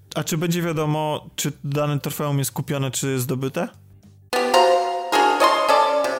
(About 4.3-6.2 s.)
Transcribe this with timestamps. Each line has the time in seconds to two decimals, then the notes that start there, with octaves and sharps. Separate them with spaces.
4.33 B3 G4
4.54 F#4 C5 F5 A#5
5.12 D4 F#4 G#4 A#4
5.40 C#5 D#5 A5 C6
5.68 C#4 A4 D5
6.04 C3